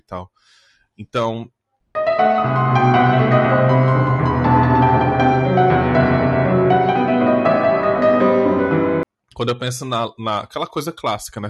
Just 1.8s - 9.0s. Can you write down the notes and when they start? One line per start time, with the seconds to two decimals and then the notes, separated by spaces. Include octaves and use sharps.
1.95 D#5
2.07 E5
2.18 A3 F#5
2.38 D#6
2.44 C2
2.56 C6
2.68 B2
2.75 G5
2.94 C2 F#5
3.13 E5
3.19 A3
3.32 D#5
3.44 C2
3.50 C5
3.69 C3 B5
3.88 C6
3.94 E1
4.07 C6
4.19 E2
4.26 B5
4.44 E1 A5
4.63 A5
4.70 C3
4.75 A5
4.82 G5
4.95 E1
5.01 G5
5.19 C3 G5
5.45 F#3
5.57 F#5
5.70 E2
5.95 F#1 E5
6.20 C3
6.33 E5
6.45 F#3
6.70 G3 F#5
6.89 G5
6.95 B3
7.08 E5
7.20 A2
7.27 D#5
7.45 A1 E5
7.64 E5
7.71 G3
7.83 D#5
7.96 B3
8.02 D#5
8.20 G3 C5
8.45 F#2
8.59 B4
8.71 E3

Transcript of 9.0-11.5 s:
quando eu penso na, na aquela coisa clássica, né?